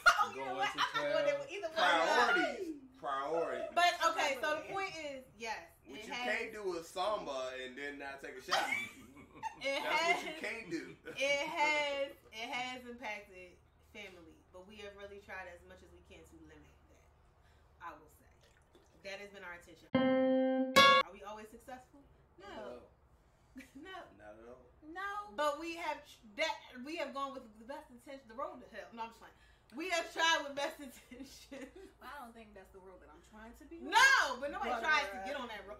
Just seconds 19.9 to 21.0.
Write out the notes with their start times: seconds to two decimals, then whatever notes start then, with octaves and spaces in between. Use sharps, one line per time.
19.95 C4
20.76 C5 C#5 F5